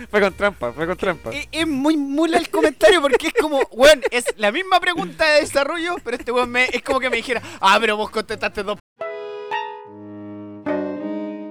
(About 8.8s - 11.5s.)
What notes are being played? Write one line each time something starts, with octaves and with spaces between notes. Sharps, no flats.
G#4 B4 E5
A5 A#5
G#2
G2 D4 F#4 C5 D#5
G#3 D#4